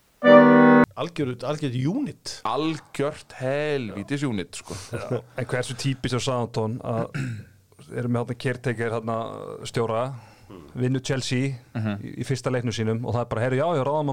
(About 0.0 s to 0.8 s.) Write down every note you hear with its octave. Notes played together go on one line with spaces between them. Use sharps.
D#3 G3 B3 D5